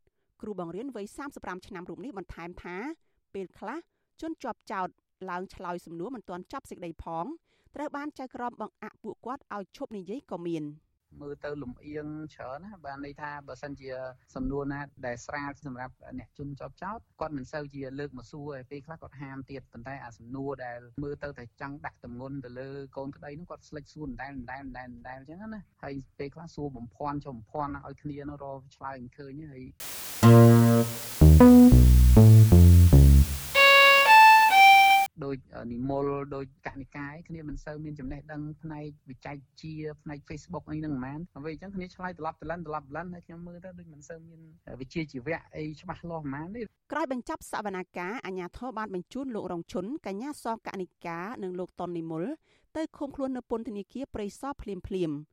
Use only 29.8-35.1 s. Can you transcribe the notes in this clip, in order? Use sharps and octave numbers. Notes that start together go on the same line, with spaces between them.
A#2
D#2
B3
B1
A2
F2
C#2
C#5
A5
G5